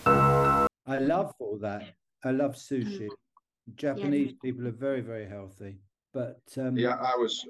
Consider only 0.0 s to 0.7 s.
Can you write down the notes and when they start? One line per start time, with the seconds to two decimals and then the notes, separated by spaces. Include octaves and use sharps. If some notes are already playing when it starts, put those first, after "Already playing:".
0.06 C#2 E6
0.45 E6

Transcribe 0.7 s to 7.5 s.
i love all that i love sushi japanese people are very very healthy but um Yeah, I was.